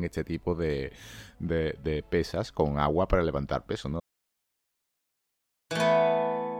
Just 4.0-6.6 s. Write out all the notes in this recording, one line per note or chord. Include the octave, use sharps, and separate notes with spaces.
E3 A3 B3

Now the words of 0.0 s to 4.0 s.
este tipo de, de, pesas con agua para levantar peso, ¿no?